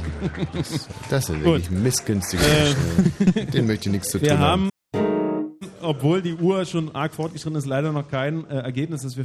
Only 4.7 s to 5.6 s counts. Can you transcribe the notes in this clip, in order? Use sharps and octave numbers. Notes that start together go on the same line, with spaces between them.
D#3 F#3 G#3 A3 C#4 D#4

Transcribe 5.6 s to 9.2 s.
haben, obwohl die Uhr schon arg fortgeschritten ist, leider noch kein äh, Ergebnis, das wir